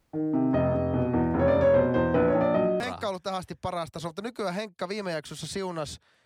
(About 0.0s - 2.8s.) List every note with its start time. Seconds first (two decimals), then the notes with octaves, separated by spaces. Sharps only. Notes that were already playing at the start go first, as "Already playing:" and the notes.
0.13 D#3
0.33 C3
0.53 F1 D#5
0.74 F1
0.94 B2
1.13 E2
1.34 F1
1.39 C#5
1.48 D5
1.55 F1
1.61 C#5
1.74 B2 C5
1.94 E2 C5
2.14 A#1 B4
2.28 C#5
2.34 A#1
2.41 D5
2.54 F#3 D#5